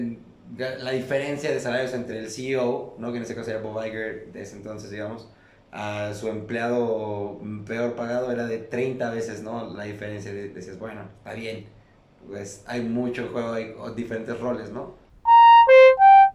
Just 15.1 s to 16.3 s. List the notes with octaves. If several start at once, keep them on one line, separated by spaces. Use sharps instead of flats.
A#5
C5
G5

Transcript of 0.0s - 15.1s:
la diferencia de salarios entre el CEO, ¿no? que en ese caso era Bob Iger de ese entonces, digamos, a su empleado peor pagado era de 30 veces, ¿no? La diferencia, de, decías, bueno, está bien, pues hay mucho juego, hay diferentes roles, ¿no?